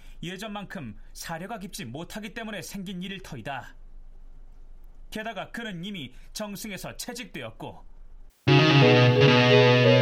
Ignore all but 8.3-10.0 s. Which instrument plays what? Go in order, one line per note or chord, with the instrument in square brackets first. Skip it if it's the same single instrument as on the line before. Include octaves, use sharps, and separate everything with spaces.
[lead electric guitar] C#3 [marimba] D#4 F#4
[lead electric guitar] D#3
C#3
[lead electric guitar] B2 [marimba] G#4 B4
[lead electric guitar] C#3 [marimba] G#4 B4
[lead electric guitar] B2
[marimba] G#4 B4
A#4 C#5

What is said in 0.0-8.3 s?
예전만큼 사려가 깊지 못하기 때문에 생긴 일일 터이다. 게다가 그는 이미 정승에서 채직되었고